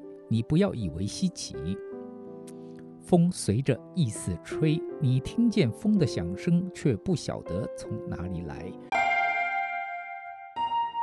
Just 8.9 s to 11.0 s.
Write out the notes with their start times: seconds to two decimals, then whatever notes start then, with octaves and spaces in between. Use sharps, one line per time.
8.92 F5 G5
10.56 A#5